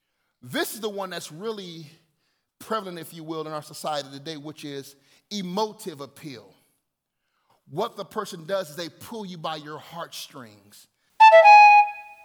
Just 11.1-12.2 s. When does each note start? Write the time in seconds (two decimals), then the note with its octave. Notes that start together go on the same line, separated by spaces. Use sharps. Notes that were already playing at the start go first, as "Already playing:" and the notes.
11.20 A5
11.32 E5
11.44 G#5